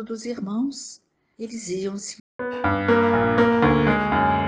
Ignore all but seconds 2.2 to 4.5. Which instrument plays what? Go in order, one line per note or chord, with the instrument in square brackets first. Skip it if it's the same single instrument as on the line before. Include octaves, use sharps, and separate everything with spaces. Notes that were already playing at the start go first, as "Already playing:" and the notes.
[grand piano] B3
G2
A#3
A#1
A#3
D2
G#3
F#2